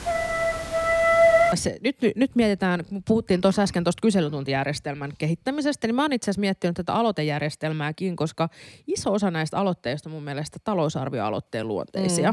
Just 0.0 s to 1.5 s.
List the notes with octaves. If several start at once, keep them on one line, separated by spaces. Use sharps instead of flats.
F5
E5
E5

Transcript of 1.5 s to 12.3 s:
asiassa, nyt, nyt mietitään, kun puhuttiin tuossa äsken tuosta kyselytuntijärjestelmän kehittämisestä, niin mä oon itse asiassa miettinyt tätä aloitejärjestelmääkin, koska iso osa näistä aloitteista on mun mielestä talousarvioaloitteen luonteisia.